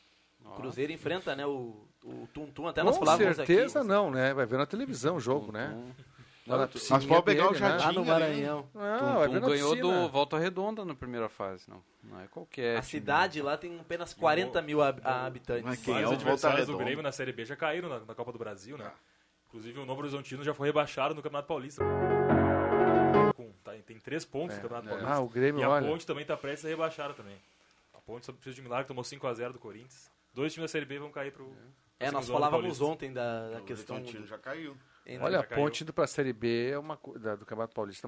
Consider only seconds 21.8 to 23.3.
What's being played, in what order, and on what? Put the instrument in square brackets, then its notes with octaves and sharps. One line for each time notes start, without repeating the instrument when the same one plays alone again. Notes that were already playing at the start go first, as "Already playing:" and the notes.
Already playing: [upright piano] F#1 F#2 C#3 F#4 G#4
F#4
G#4
F#4
F#1 F#2 C#3 E4
G#4
F#4
E4
F#4
D3 G#3 G#4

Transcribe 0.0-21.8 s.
O Cruzeiro enfrenta, né? O, o Tum Tum. Até nós Com falávamos certeza aqui. não, né? Vai ver na televisão o jogo, né? Lá na piscininha Mas pode pegar o né? jardim Lá no ali. Maranhão. Não, Tum na ganhou do Volta Redonda na primeira fase, não. Não é qualquer. A time. cidade lá tem apenas 40 mil hab- habitantes. Mas quem é o adversários Volta do Redonda? Grêmio na Série B já caíram na, na Copa do Brasil, né? Inclusive o Novo Horizontino já foi rebaixado no Campeonato Paulista.